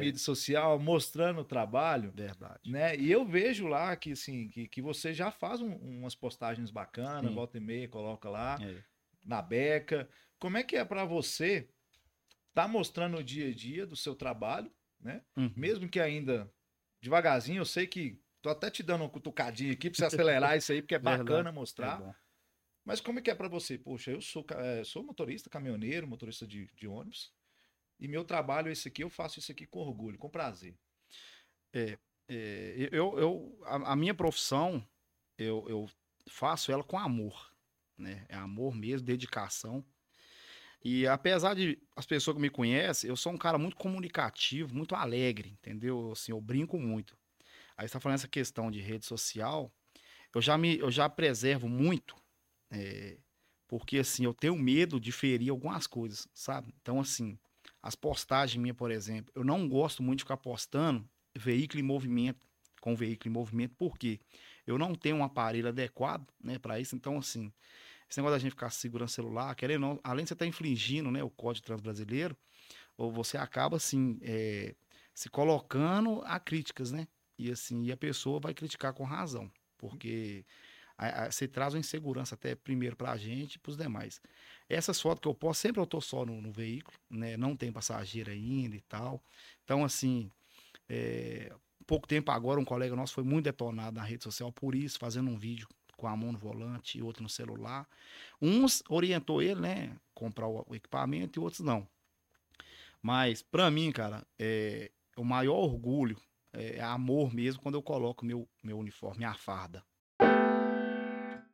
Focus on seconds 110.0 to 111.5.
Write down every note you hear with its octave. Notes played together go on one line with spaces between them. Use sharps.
A3 B3 G4